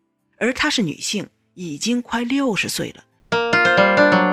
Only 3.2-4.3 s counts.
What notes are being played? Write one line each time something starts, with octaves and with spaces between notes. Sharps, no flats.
A#3
F4
C5
G3
D4
F#3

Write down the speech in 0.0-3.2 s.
而她是女性，已经快六十岁了，